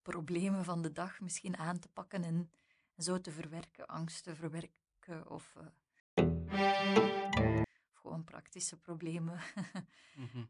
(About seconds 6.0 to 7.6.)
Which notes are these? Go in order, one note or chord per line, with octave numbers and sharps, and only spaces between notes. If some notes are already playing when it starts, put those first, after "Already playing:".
B1 E2
G3 G4
A3 E4
D#2 A2 D5 B5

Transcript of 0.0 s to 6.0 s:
problemen van de dag misschien aan te pakken en, en zo te verwerken, angst te verwerken of, eh, of